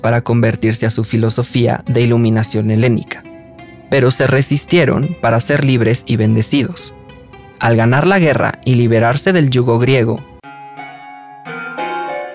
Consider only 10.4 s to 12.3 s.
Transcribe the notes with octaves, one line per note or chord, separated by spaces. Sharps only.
C#3
C#3 F#5
F3 B3 C4 A#4
C#4 F4 F#4 C5 D#5 G#5
D5 F#5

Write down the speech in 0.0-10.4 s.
para convertirse a su filosofía de iluminación helénica, pero se resistieron para ser libres y bendecidos. Al ganar la guerra y liberarse del yugo griego,